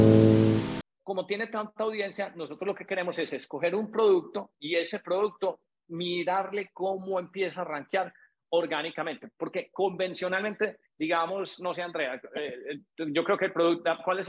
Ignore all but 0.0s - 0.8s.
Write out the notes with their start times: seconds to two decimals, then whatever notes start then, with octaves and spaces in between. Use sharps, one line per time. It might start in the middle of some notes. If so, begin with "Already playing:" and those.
Already playing: E2 A2 C3 E3 G#3